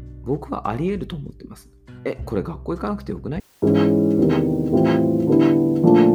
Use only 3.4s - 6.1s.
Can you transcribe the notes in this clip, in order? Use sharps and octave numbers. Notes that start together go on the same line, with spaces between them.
G#2 E3 G#3 C#4 E4
E2 C3 D#3
A2 E3 G3 C4 F4
D3 G3 B3 E4
A#2 F3 A3 D4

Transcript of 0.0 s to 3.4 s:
僕はあり得ると思ってます。えこれ学校行かなくてよくない？